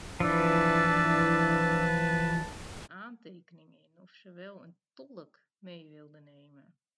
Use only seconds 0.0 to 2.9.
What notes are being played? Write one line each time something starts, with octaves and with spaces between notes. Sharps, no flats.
E3 F3 D4 E4 B4 A5 E6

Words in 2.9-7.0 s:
aantekening in of ze wel een tolk mee wilde nemen,